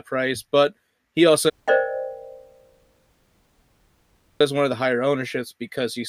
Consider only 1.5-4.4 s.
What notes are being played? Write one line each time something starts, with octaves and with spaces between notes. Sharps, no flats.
A#4 C5 D5 D#5 G5